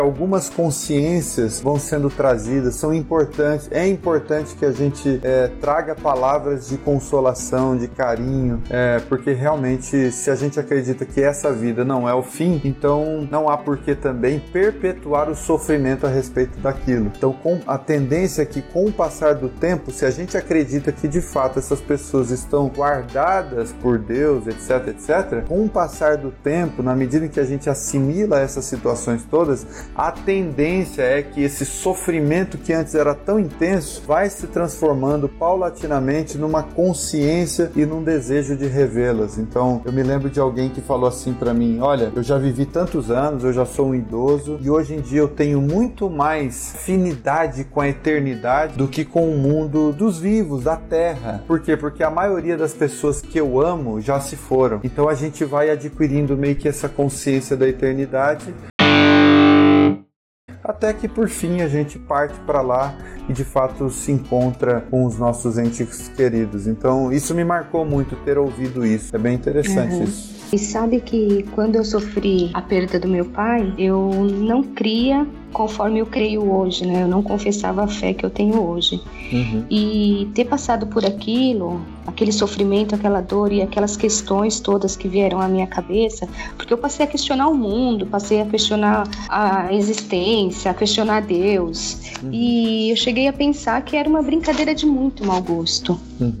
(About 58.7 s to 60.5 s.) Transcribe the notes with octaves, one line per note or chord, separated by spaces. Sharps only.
G2 D3